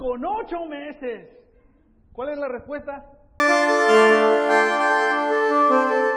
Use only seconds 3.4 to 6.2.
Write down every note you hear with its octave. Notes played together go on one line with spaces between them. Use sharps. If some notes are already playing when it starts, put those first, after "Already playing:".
Already playing: D4 A5 D6
F4
A4
A3 C6 F6
D4
F4
A4 G5 C6
D4
G5 C6
A4
D4
A4
D4
C4
A4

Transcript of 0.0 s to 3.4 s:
con ocho meses. ¿Cuál es la respuesta?